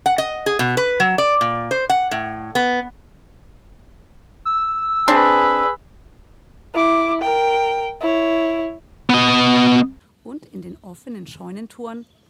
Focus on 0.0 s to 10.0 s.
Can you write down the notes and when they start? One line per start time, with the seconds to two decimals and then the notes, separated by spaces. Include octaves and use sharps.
0.06 F#5
0.18 D#5
0.46 G#4
0.59 B2
0.77 B4
1.00 F#3
1.18 D5
1.41 A#2
1.71 C5
1.89 F#5
2.11 A2
2.55 B3
4.45 E6
5.08 C4 D4 G#4 B4
6.74 E4 D6
7.21 A#4 G5
8.01 E4 C#5
9.10 B3 D#5